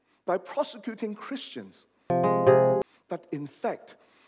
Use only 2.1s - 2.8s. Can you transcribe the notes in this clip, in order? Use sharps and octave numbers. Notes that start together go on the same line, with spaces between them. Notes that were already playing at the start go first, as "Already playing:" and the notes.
Already playing: C3 F3
G#3
C3 G#4